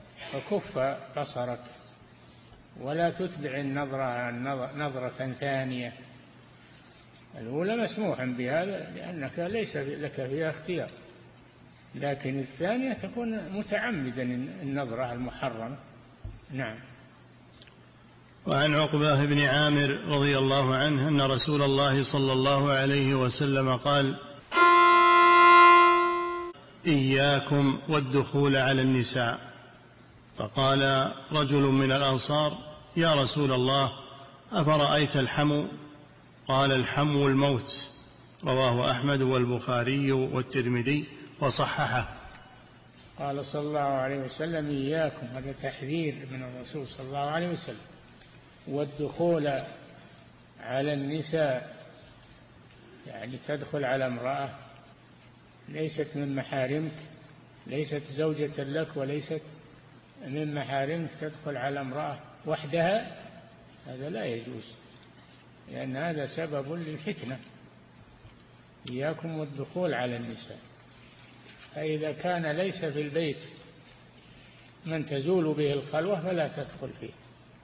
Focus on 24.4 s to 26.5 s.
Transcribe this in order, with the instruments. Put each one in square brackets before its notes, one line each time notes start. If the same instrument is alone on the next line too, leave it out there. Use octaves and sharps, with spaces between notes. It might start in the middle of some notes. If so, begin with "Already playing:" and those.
[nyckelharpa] F4 E5